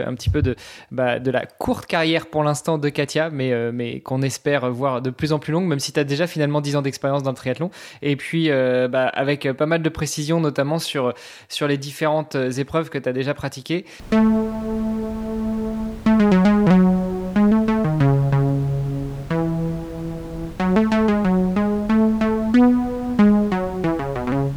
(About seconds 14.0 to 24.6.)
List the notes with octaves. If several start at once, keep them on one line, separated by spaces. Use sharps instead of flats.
A3
A3
G#3
F#3
G#3
E3
F#3
G#3
A3
A3
D#3
C#3
C#3
E3
F#3
A3
A3
G#3
F#3
G#3
A3
A3
B3
G#3
F#3
E3
C#3
B2
B2
C#3